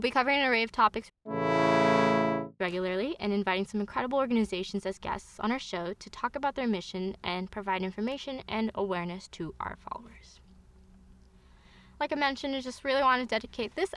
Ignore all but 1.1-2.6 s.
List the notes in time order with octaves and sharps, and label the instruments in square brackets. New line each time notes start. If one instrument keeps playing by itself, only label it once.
[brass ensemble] A1 C#3 A3 E4